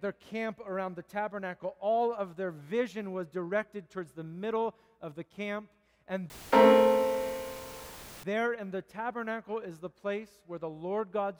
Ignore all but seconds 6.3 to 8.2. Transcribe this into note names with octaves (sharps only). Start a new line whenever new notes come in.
A3 C4 A#4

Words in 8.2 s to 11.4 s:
there in the tabernacle is the place where the Lord God